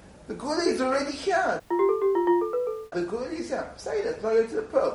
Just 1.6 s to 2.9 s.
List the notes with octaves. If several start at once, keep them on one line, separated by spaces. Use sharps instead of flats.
F4
G4
A4
G4
F4
F4
A4
B4
A4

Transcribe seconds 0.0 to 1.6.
The geula is already here.